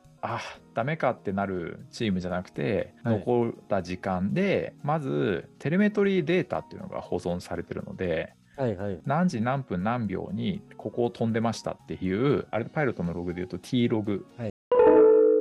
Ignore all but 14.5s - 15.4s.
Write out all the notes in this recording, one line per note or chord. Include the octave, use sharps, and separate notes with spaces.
B4
A4
D#4